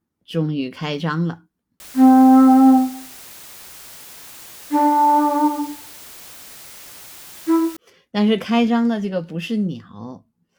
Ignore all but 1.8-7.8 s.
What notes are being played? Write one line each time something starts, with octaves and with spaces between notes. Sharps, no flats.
C4
D4
E4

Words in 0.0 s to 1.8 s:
终于开张了。